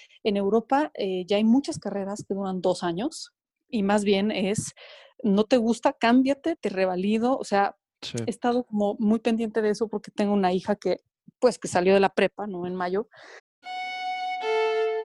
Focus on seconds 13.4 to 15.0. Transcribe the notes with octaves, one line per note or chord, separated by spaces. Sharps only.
F#5
A4 F5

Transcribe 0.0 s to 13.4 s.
en Europa eh, ya hay muchas carreras que duran dos años y más bien es, no te gusta, cámbiate, te revalido, o sea, he estado como muy pendiente de eso porque tengo una hija que pues que salió de la prepa, ¿no? En mayo,